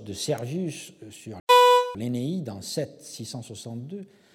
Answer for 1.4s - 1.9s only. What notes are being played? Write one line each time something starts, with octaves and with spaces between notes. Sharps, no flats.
B4